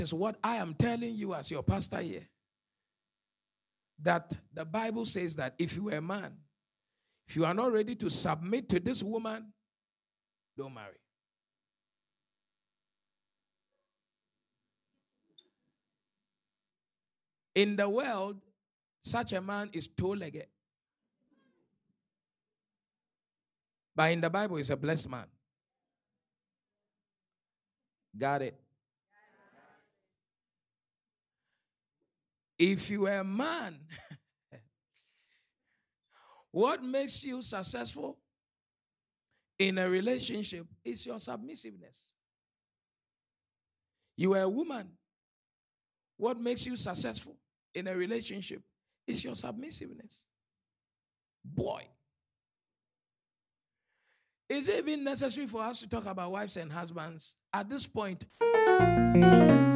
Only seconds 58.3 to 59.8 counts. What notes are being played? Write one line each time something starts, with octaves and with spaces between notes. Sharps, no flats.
A#4
A4
F#4
A#1 F4
A#2
F3
F#4
A#3 F4
D#4
C3 C#4